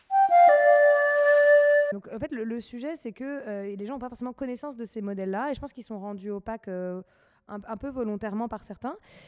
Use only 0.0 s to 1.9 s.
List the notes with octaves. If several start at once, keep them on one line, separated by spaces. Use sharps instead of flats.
G5
F5
D5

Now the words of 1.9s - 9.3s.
Donc, en fait, le, sujet, c'est que euh, les gens n'ont pas forcément connaissance de ces modèles-là, et je pense qu'ils sont rendus opaques. Euh, un, peu volontairement par certains,